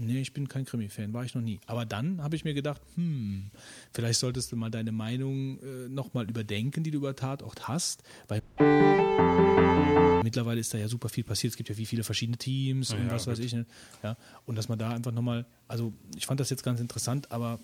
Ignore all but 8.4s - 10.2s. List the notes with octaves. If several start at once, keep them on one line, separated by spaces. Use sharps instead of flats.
D3 G4
G3
G3 A4
F2
G3
F2
D3
F2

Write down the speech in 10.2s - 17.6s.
mittlerweile ist da ja super viel passiert. Es gibt ja wie viele verschiedene Teams und Ja, was weiß gut. ich. Ne? Ja, und dass man da einfach nochmal, also ich fand das jetzt ganz interessant, aber